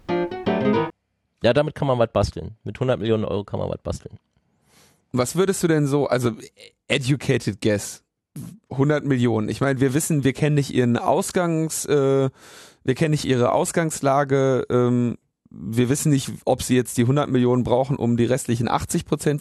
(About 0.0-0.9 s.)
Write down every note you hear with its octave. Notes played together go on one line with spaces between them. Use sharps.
F3 D4
F#4
F#3 A3 B3 D4 G4
C3 G#3
D#3 E3 A#4 B4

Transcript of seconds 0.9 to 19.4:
Ja, damit kann man was basteln. Mit 100 Millionen Euro kann man was basteln. Was würdest du denn so, also educated guess, 100 Millionen. Ich meine, wir wissen, wir kennen nicht ihren Ausgangs, äh, wir kennen nicht ihre Ausgangslage. Ähm, wir wissen nicht, ob sie jetzt die 100 Millionen brauchen, um die restlichen 80 Prozent